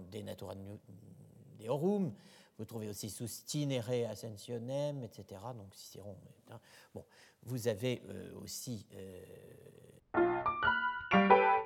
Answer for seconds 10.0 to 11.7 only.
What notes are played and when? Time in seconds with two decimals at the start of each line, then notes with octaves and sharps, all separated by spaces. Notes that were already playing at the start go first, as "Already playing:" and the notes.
10.14 B1 F4
10.46 D6
10.63 B5 F6 F#6
11.11 G3 F5 C#6 D7 F7
11.30 G4 A4 B4 C#5 G5 B5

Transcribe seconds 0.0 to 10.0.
le De Deorum. Vous trouvez aussi sustinere ascensionem, etc. Donc, Cicéron. Hein. Bon, vous avez euh, aussi euh,